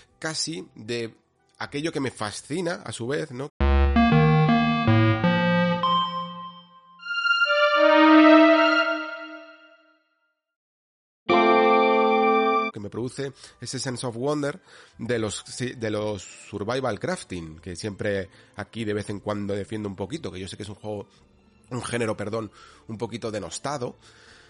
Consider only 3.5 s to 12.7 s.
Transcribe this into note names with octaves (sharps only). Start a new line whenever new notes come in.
C#2
A#3
D#3
A#3
A2
F3
C6
F6
D5
D#4
E5
F6
A3 C4 F4 A4 C6 D6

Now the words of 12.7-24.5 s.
Que me produce ese sense of wonder de los de los survival crafting, que siempre aquí de vez en cuando defiendo un poquito, que yo sé que es un juego un género, perdón, un poquito denostado,